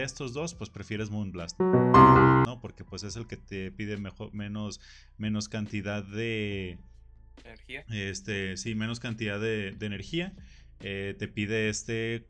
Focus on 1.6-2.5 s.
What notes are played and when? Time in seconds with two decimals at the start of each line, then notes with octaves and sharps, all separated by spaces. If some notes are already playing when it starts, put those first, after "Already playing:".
Already playing: F#3
1.73 B2
1.94 C2 C6
2.15 C2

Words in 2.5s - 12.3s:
¿no? Porque pues es el que te pide mejor, menos, menos cantidad de... Energía. Este, sí, menos cantidad de, energía. Eh, te pide este